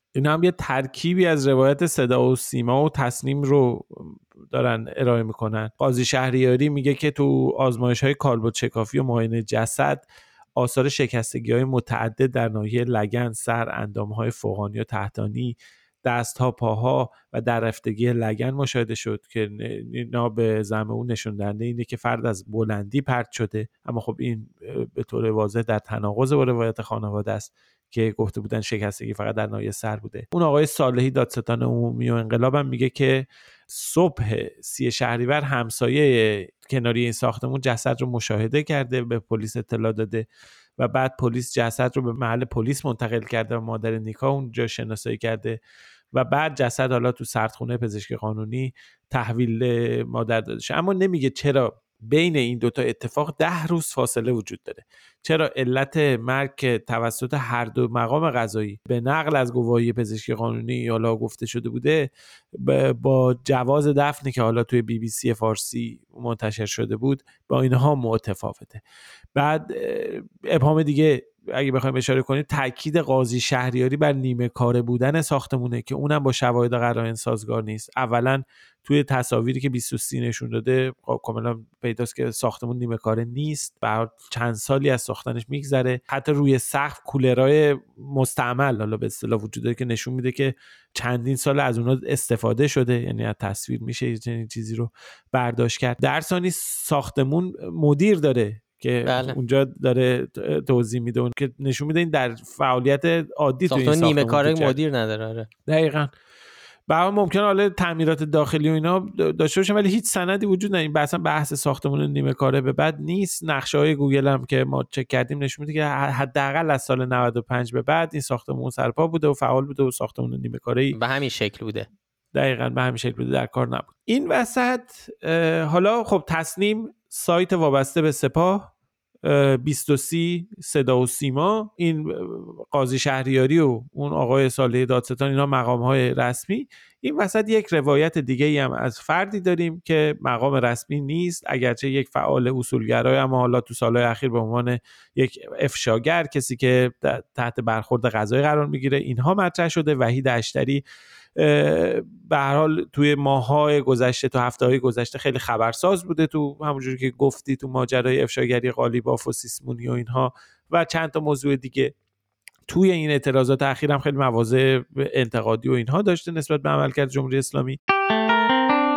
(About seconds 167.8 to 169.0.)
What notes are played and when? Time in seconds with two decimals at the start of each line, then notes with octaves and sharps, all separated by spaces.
167.89 G4
168.10 A3
168.29 A#4
168.49 C4
168.69 D4